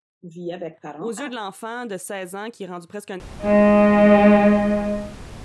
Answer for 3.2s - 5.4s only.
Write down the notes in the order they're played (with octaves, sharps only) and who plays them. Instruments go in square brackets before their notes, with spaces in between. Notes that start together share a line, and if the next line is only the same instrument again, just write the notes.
[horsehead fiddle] G#3 D#5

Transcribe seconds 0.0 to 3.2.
vit avec parent Aux yeux de l'enfant de 16 ans qui est rendu presque un